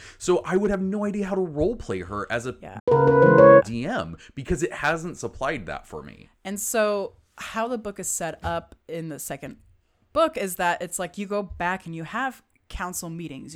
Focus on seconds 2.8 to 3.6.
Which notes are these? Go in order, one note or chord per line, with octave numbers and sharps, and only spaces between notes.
B4
C#3 A#4
B4
E3 G#3 C5
C#5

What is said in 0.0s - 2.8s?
so I would have no idea how to role play her as a Yeah.